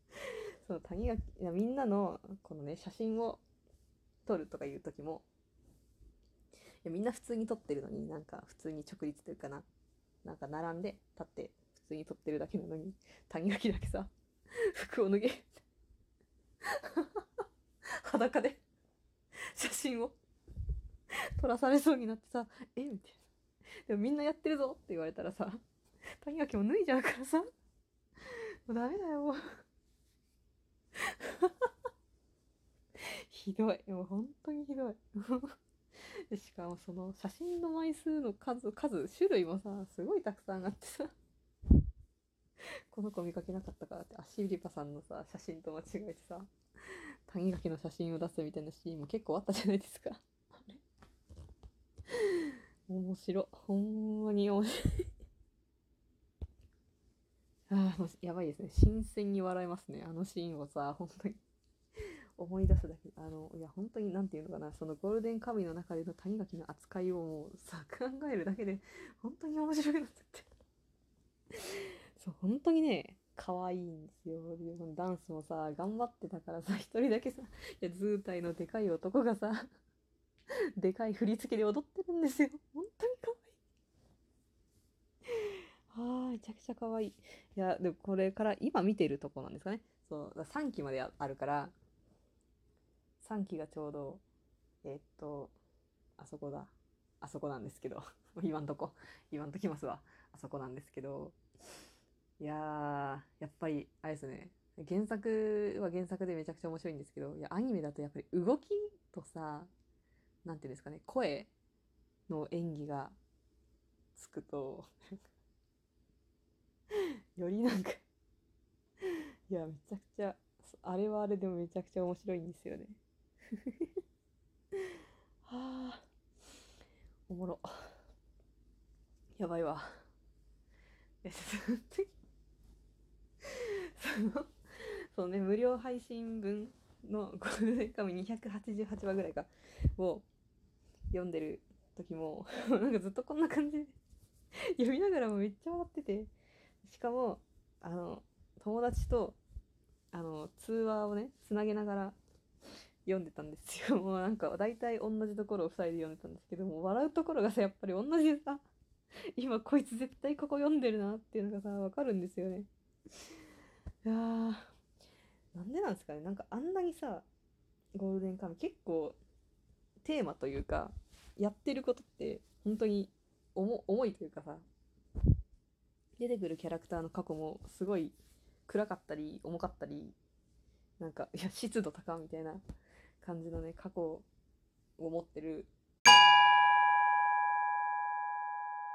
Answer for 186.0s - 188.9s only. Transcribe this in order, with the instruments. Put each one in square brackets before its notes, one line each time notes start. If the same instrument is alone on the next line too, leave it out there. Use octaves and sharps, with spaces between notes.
[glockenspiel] G#5 B5 G#6 D7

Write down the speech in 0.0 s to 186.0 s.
その谷垣みんなのこのね写真を撮るとかいう時もいやみんな普通に撮ってるのになんか普通に直立というかななんか並んで立って普通に撮ってるだけなのに谷垣だけさ服を脱げ裸で写真を撮らされそうになってさえみたいなでもみんなやってるぞって言われたらさ、谷垣も脱いじゃうからさ、もうダメだよ、もう。ひどい。もう本当にひどい。しかもその写真の枚数の数、数、種類もさ、すごいたくさんあってさ、この子見かけなかったからって、足売り場さんのさ、写真と間違えてさ、谷垣の写真を出すみたいなシーンも結構あったじゃないですか。あれ面白。ほんまに面白い。ああ、もうやばいですね。新鮮に笑えますね。あのシーンをさ、本当に。思い出すだけあのいや本当に何て言うのかなそのゴールデンカムイの中での谷垣の扱いをもうさ考えるだけで本当に面白くなっちゃってそう本当にね可愛いんですよでダンスもさ頑張ってたからさ一人だけさいや図体のでかい男がさでかい振り付けで踊ってるんですよ本当に可愛いあめちゃくちゃ可愛い。いやでもこれから今見てるとこなんですかね。そう3期まであるから 3期がちょうど えー、っとあそこだ。あそこなんですけど。言わんとこ。言わんときますわ。あそこなんですけど。いややっぱりあれですね。原作は原作でめちゃくちゃ面白いんですけどいやアニメだとやっぱり動きとさ何て言うんですかね声の演技がつくとよりなんかいやめちゃくちゃあれはあれでもめちゃくちゃ面白いんですよね。はあ。おもろ。やばいわ。いやちょっとそのそうね無料配信分 のゴールデンカム288話ぐらいか を読んでる時も なんかずっとこんな感じで読みながらもめっちゃ笑ってて。しかもあの友達とあの通話をねつなげながら読んでたんですよ。もうなんか大体同じところを2人で読んでたんですけども笑うところがさやっぱり同じでさ 今こいつ絶対ここ読んでるなっていうのがさわかるんですよね。いやーなんでなんですかねなんかあんなにさゴールデンカム結構テーマというかやってることって本当に重いというかさ出てくるキャラクターの過去もすごい暗かったり重かったりなんかいや湿度高みたいな感じのね過去を持ってる